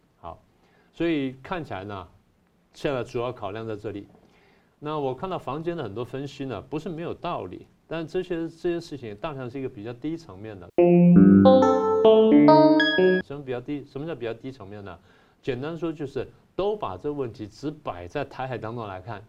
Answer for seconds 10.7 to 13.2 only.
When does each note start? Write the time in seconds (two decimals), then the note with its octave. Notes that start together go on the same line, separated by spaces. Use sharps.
10.78 F3
11.16 G2
11.45 C4
11.62 A4
12.05 A3
12.32 D3
12.48 D#4
12.80 G#6
12.98 F#3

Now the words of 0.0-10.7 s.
好，所以看起来呢，现在主要考量在这里。那我看到房间的很多分析呢，不是没有道理，但这些这些事情大体是一个比较低层面的。